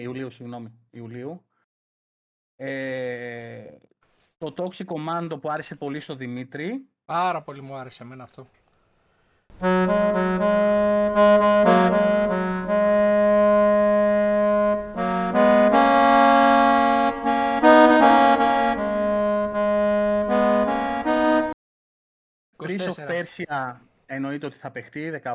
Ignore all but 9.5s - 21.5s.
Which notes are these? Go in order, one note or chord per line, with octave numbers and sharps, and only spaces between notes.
F#3
G#3
F#3
G#3
G#3
G#3
F#3 A#3
G#3
F#3
G#3
F#3 A#3
G#3 B3
A#3 C#4
A#3 C#4
B3 D#4
D#4
A#3 C#4
A#3 C#4
G#3
G#3
G#3 B3
A#3 C#4
B3 D#4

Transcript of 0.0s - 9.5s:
Ιουλίου, συγγνώμη. Ιουλίου. Ε, το Toxic Commando που άρεσε πολύ στο Δημήτρη. Πάρα πολύ μου άρεσε εμένα αυτό.